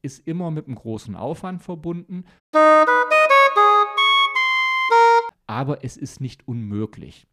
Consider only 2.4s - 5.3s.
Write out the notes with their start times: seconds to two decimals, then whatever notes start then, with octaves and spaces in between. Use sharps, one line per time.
2.54 D#4
2.87 B4
3.11 D#5
3.30 C#5
3.57 G#4
3.97 C#6
4.35 C6
4.91 A#4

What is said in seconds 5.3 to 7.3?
aber es ist nicht unmöglich.